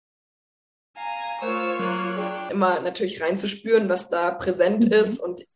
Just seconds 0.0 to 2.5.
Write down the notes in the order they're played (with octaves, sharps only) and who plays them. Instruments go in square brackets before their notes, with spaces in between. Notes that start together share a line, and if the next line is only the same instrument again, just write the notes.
[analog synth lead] F5 [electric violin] G#5 [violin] A#5
[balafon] A3 A#4 [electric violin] F4 C#5 [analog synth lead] C5 [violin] E6
[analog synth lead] F#3 [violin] A#3 F#6 [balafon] A#4
[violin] D4 G5 [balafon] G#4 D5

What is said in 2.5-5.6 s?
immer natürlich reinzuspüren, was da präsent mhm. ist. Und